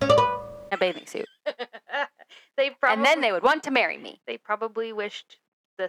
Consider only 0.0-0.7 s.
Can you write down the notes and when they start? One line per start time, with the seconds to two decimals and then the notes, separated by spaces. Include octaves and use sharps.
0.01 C#4
0.10 D5
0.18 B4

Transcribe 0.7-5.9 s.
a bathing suit, they probably and then they would want to marry me. they probably wished the